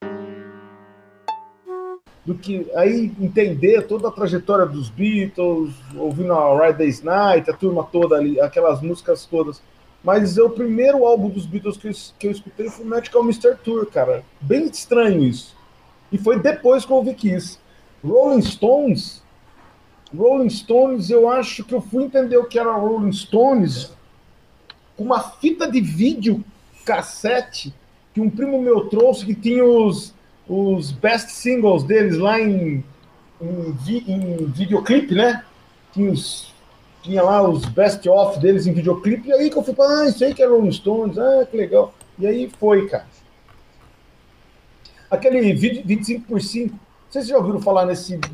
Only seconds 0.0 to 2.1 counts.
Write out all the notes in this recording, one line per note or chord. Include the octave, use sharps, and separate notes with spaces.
G#2 G3
A5
F#4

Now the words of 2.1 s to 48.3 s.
do que aí entender toda a trajetória dos Beatles, ouvindo a Ride Days Night, a turma toda ali, aquelas músicas todas. Mas o primeiro álbum dos Beatles que eu, que eu escutei foi o Magical Mystery Tour, cara. Bem estranho isso. E foi depois que eu ouvi Kiss. Rolling Stones, Rolling Stones, eu acho que eu fui entender o que era Rolling Stones com uma fita de vídeo cassete que um primo meu trouxe que tinha os, os best singles deles lá em, em, vi- em videoclipe, né? Tinha, os- tinha lá os best of deles em videoclipe, e aí que eu fui ah, isso aí que é Rolling Stones, ah, que legal. E aí foi, cara. Aquele vídeo 25 por 5, vocês já ouviram falar nesse